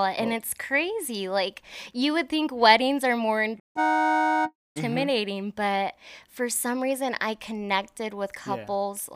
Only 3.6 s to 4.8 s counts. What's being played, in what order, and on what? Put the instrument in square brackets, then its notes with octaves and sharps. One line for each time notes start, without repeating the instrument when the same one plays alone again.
[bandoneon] D#4 F#5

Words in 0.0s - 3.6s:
And it's crazy. Like you would think weddings are more mm-hmm.